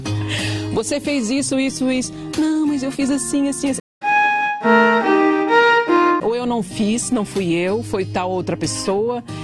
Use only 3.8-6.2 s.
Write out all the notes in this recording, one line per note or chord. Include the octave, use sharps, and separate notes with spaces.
G#5
A3 A#4
D#4 G4
A#4
D#4 F4